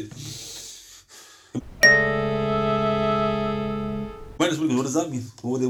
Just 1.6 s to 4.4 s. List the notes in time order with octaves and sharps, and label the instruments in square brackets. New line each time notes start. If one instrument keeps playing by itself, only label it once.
[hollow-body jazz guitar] C#2 A3 D5 [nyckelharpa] G#4 A4 [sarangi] E5 [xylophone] A#6